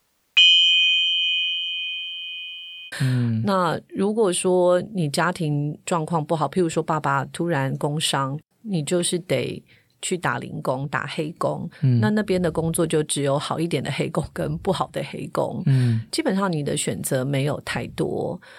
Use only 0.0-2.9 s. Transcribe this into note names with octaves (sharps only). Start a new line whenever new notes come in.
D#7 F#7 G7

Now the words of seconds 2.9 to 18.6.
嗯，那如果说你家庭状况不好，譬如说爸爸突然工伤，你就是得去打零工、打黑工。嗯，那那边的工作就只有好一点的黑工跟不好的黑工。嗯，基本上你的选择没有太多。